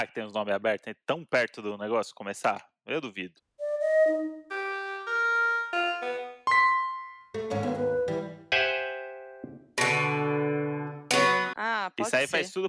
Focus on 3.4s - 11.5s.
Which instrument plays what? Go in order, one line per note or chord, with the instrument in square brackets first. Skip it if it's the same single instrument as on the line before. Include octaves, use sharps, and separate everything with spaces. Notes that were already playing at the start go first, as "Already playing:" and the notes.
[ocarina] D5
D#5
D#4
[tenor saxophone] G4
A#4
F4
B3
[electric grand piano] C6 B6
[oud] A3
D#2 G#2 C#4
[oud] D#2 [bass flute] B3
[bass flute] B4
[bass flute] E3 [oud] G3
[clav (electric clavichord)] G4 C5 E5 F#5 G#5
[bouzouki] B2 D3
F#3 B3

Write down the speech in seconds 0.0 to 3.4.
que tem uns nomes abertos aí tão perto do negócio começar? Eu duvido.